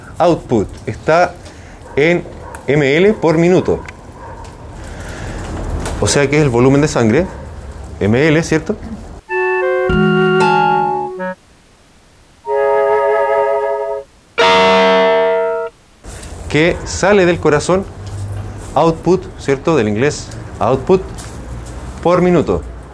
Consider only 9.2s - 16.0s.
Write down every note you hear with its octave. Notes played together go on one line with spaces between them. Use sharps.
F#4 A5
C5
E3 G#3 F6
D2 G#5 A5
F#3
G#4 C#5 E5 A#5
A#4 E5 A#5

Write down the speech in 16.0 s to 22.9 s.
Que sale del corazón, output, ¿cierto? Del inglés output por minuto.